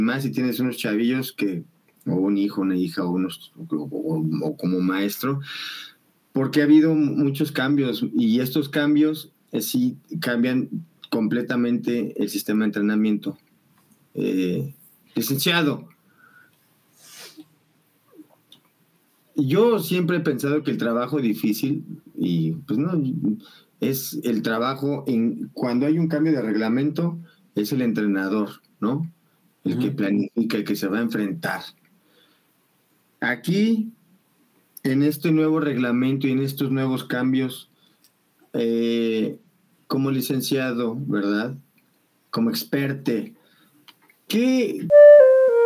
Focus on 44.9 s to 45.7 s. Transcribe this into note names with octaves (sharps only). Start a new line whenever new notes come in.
D5
C5
A#4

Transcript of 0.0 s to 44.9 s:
más si tienes unos chavillos que, o un hijo, una hija, o, unos, o, como maestro, porque ha habido muchos cambios y estos cambios eh, sí cambian completamente el sistema de entrenamiento. Eh, licenciado, yo siempre he pensado que el trabajo difícil, y pues no, es el trabajo en cuando hay un cambio de reglamento, es el entrenador, ¿no? El que planifica, el que se va a enfrentar. Aquí, en este nuevo reglamento y en estos nuevos cambios, eh, como licenciado, ¿verdad? Como experte, ¿qué,